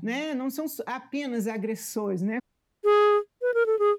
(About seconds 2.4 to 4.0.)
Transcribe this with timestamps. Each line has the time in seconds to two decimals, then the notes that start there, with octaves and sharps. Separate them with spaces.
2.84 G#4
3.42 B4
3.54 A#4
3.66 A4
3.79 G#4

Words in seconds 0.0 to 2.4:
né? Não são apenas agressores, né?